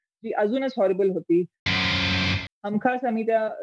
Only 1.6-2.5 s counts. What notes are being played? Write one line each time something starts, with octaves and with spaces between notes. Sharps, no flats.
F#2 F3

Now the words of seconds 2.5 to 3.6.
हमखास आम्ही त्या